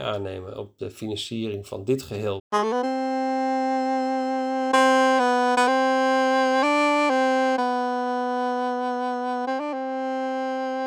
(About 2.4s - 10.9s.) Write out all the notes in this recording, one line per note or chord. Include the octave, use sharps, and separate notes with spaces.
G#3
A3
B3
C4
C4
B3
B3
C4
D4
C4
B3
C4
D4
C4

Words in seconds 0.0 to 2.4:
aannemen, op de financiering van dit geheel